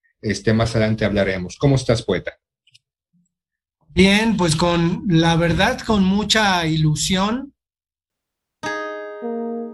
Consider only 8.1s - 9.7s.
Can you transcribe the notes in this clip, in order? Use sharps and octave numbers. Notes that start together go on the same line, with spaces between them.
D#4 G#4
A#3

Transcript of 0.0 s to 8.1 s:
este, más adelante hablaremos. ¿Cómo estás, poeta? Bien, pues con la verdad, con mucha ilusión